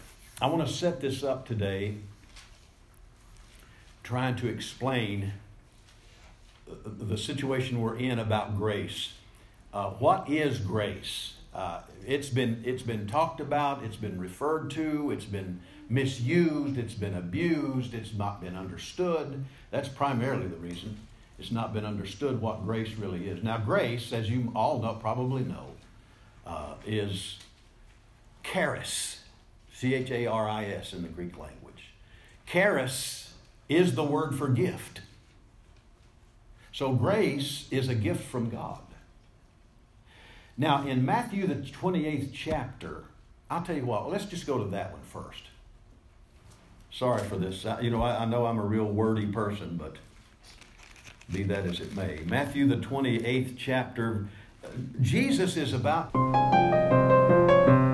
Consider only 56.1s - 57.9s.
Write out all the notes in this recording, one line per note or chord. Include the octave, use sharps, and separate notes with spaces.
C3 C6
G#5
F3 G5
D#5
C3 C5
C5
F3 C5
C#5
C3 C5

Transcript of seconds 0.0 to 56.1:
I want to set this up today, trying to explain the situation we're in about grace. Uh, what is grace? Uh, it's been it's been talked about, it's been referred to, it's been misused, it's been abused, it's not been understood. That's primarily the reason. It's not been understood what grace really is. Now, grace, as you all know, probably know, uh, is charis, C H A R I S in the Greek language. Charis is the word for gift. So, grace is a gift from God. Now, in Matthew, the 28th chapter, I'll tell you what, let's just go to that one first. Sorry for this. You know, I, I know I'm a real wordy person, but be that as it may. Matthew, the 28th chapter, Jesus is about